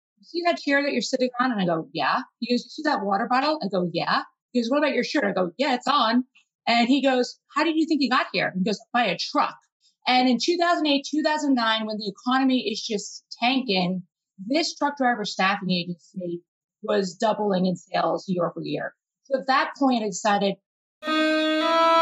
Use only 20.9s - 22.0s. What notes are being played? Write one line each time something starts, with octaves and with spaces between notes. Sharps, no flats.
D#4
E4